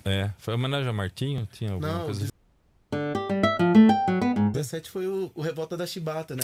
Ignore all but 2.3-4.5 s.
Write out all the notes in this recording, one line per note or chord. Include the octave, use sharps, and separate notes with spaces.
D3
G4
G3
E5
F3
A3
G5
F#3
B3
G#2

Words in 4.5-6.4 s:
17 foi o, o Revolta da Chibata, né?